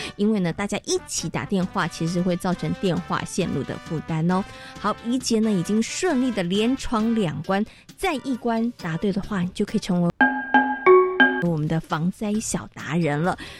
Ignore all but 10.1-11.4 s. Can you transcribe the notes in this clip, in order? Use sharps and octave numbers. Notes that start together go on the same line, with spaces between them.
C4
C4
F#4
C4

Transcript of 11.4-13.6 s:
我们的防灾小达人了，